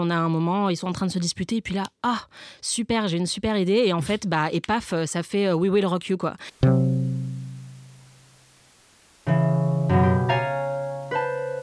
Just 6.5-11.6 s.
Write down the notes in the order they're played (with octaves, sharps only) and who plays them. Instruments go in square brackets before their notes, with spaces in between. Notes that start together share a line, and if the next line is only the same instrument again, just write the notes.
[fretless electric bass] C3 F#3
[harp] C#3 E3
F#2 B2
G4
C#5 F5 G#5 A#5 A6
B4 C5 A5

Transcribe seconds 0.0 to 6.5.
On a un moment, ils sont en train de se disputer, et puis là, ah, super, j'ai une super idée. Et en fait, bah, et paf, ça fait euh, We Will Rock You, quoi.